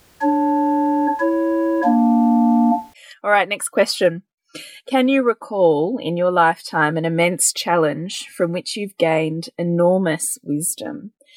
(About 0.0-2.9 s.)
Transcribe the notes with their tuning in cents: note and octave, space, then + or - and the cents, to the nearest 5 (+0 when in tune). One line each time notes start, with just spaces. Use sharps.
D4 +0 C#5 +0
E4 +0 C#5 +0
A#3 +10 D4 +0